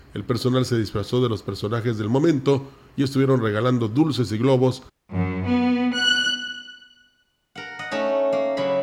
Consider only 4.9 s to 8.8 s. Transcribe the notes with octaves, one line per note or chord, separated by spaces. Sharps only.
F#2
B3
F#6
A#4 F#5
D#5 F#5
A3 C#4 D#4
A#3
C#3 F#3 E4 B5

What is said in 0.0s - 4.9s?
el personal se disfrazó de los personajes del momento y estuvieron regalando dulces y globos